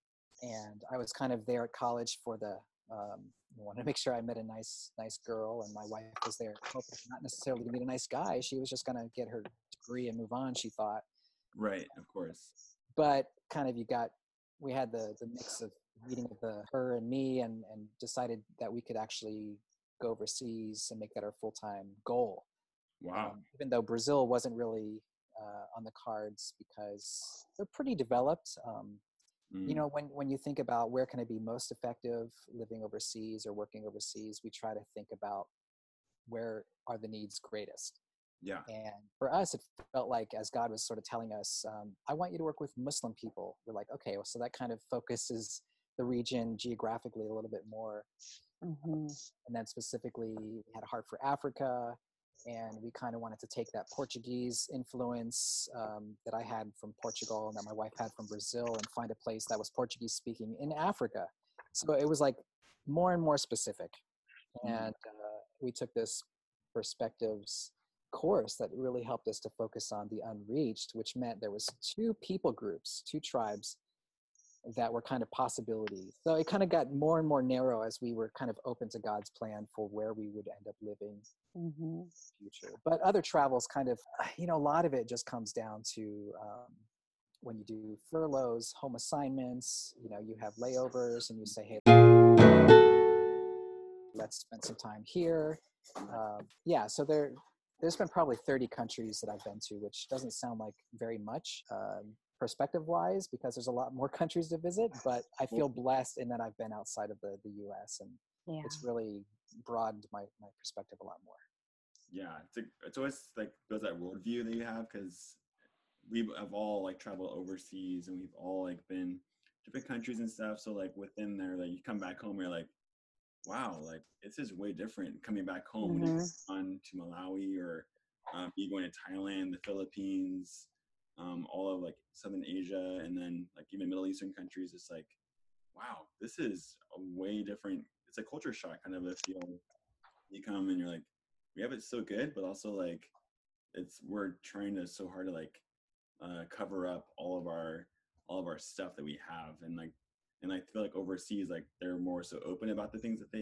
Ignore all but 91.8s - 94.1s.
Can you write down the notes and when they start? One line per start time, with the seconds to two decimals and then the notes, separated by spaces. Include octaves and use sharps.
91.86 A#2 F4 G#4 F5
92.37 F#2 D#3 A3 D4 F#4 B4
92.68 F#4 A4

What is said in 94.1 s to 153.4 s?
let's spend some time here. Um, yeah, so there, there's been probably 30 countries that I've been to, which doesn't sound like very much um, perspective wise because there's a lot more countries to visit, but I feel blessed in that I've been outside of the, the US and Yeah. it's really broadened my, my perspective a lot more. yeah it's, a, it's always like builds that worldview that you have because we have all like traveled overseas and we've all like been different countries and stuff so like within there like you come back home you're like wow like this is way different coming back home when you've gone to malawi or um, you going to thailand the philippines um, all of like southern asia and then like even middle eastern countries it's like wow this is a way different it's a culture shock kind of a feel you come and you're like we have it so good, but also like it's we're trying to so hard to like uh, cover up all of our all of our stuff that we have, and like and I feel like overseas like they're more so open about the things that they